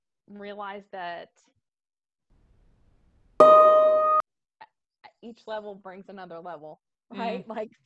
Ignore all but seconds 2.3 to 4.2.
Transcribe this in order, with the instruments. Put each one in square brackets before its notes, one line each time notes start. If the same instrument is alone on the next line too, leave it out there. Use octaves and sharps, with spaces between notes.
[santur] D#5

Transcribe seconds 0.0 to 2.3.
realize that